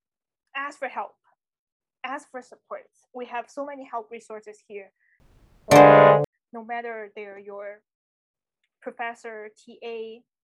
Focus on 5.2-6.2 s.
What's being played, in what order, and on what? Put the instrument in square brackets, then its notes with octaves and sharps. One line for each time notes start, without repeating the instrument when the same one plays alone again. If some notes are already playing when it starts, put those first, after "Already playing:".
[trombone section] G2 G#3 [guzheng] D3 C5